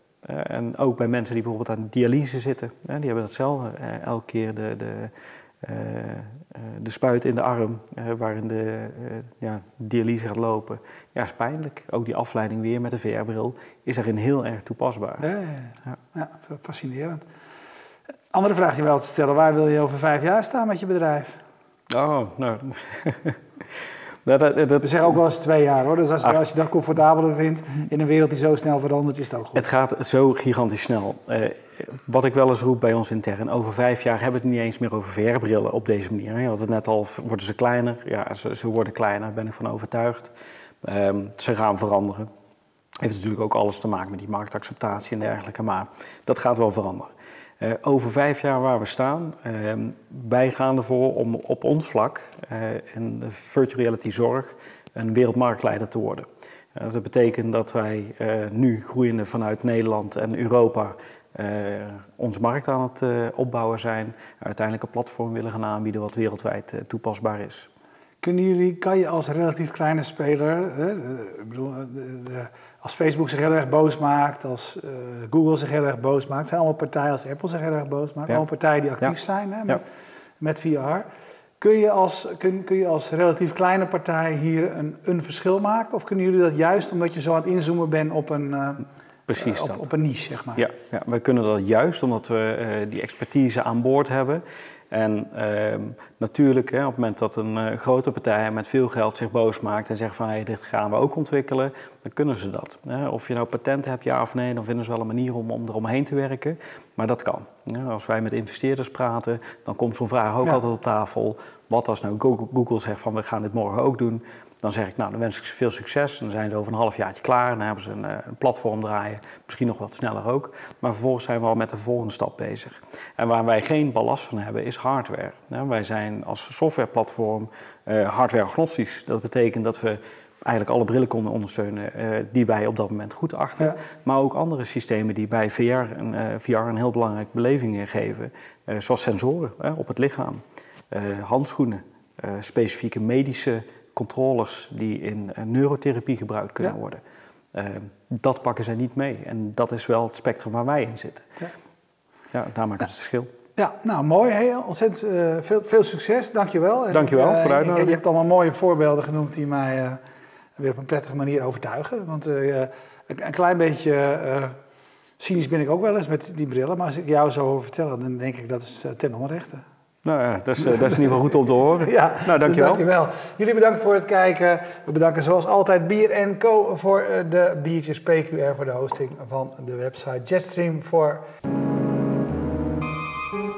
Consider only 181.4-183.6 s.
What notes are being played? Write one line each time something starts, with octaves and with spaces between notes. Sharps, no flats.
C#3 E3 G3 G#3 A#3 C#4
D#2 D3 D#3 B3
C6 D6 D#6
G3 G#4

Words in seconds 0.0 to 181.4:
En ook bij mensen die bijvoorbeeld aan dialyse zitten, die hebben datzelfde. elke keer de, de uh, de spuit in de arm uh, waarin de ja, dialyse gaat lopen. Ja, is pijnlijk. Ook die afleiding weer met de VR-bril is daarin heel erg toepasbaar. Ja, ja, ja. ja, fascinerend. Andere vraag die wel te stellen. Waar wil je over vijf jaar staan met je bedrijf? Oh, nou... Dat, dat, dat, We zeggen ook wel eens twee jaar hoor. Dus als, als, je dat comfortabeler vindt in een wereld die zo snel verandert, is het ook goed. Het gaat zo gigantisch snel. Uh, wat ik wel eens roep bij ons intern, over vijf jaar hebben we het niet eens meer over VR-brillen op deze manier. Je had het net al, worden ze kleiner? Ja, ze, ze worden kleiner, daar ben ik van overtuigd. Um, ze gaan veranderen. Heeft natuurlijk ook alles te maken met die marktacceptatie en dergelijke, maar dat gaat wel veranderen. Uh, over vijf jaar waar we staan, uh, wij gaan ervoor om op ons vlak uh, in de virtual reality zorg een wereldmarktleider te worden. dat betekent dat wij nu groeiende vanuit Nederland en Europa onze markt aan het opbouwen zijn. Uiteindelijk een platform willen gaan aanbieden wat wereldwijd toepasbaar is. Kunnen jullie, kan je als relatief kleine speler, hè, ik bedoel, de, als Facebook zich heel erg boos maakt, als uh, Google zich heel erg boos maakt, zijn allemaal partijen als Apple zich heel erg boos maakt, allemaal partijen die actief zijn hè, met, met VR. Kun je, als, kun, kun je als relatief kleine partij hier een, een verschil maken? Of kunnen jullie dat juist omdat je zo aan het inzoomen bent op een, uh, Precies op, op, een niche, zeg maar? Ja, ja, wij kunnen dat juist omdat we uh, die expertise aan boord hebben. En uh, natuurlijk, hè, op het moment dat een uh, grote partij met veel geld zich boos maakt en zegt van hey, dit gaan we ook ontwikkelen, dan kunnen ze dat. Hè. Of je nou patent hebt, ja of nee, dan vinden ze wel een manier om, om eromheen te werken. Maar dat kan. als wij met investeerders praten, dan komt zo'n vraag ook altijd op tafel. Wat als nou Google, Google zegt van we gaan dit morgen ook doen, dan zeg ik, nou, dan wens ik ze veel succes. En dan zijn ze over een halfjaartje klaar. En dan hebben ze een, eh, een, platform draaien. Misschien nog wat sneller ook. Maar vervolgens zijn we al met de volgende stap bezig. En waar wij geen ballast van hebben, is hardware. wij zijn als softwareplatform uh, hardware-agnostisch. Dat betekent dat we eigenlijk alle brillen konden ondersteunen uh, die wij op dat moment goed achten. Maar ook andere systemen die bij VR een, uh, VR een heel belangrijke beleving geven. Zoals sensoren op het lichaam, handschoenen, specifieke medische controllers die in uh, neurotherapie gebruikt kunnen worden. Uh, dat pakken zij niet mee. En dat is wel het spectrum waar wij in zitten. Ja, ja daar maakt het verschil. Ja, nou mooi. Heel ontzettend uh, veel, veel succes. Dankjewel. Dankjewel uh, voor de uitnodiging. Je hebt allemaal mooie voorbeelden genoemd die mij uh, weer op een prettige manier overtuigen. Want een, een, klein beetje cynisch ben ik ook wel eens met die brillen. Maar als ik jou zo vertellen, dan denk ik dat is ten onrechte. Nou ja, dat is, eh, dat is in ieder geval goed om te horen. ja, nou, dankjewel. Dus dankjewel. Jullie bedankt voor het kijken. We bedanken zoals altijd Bier Co. voor eh, de biertjes, PQR voor de hosting van de website, Jetstream voor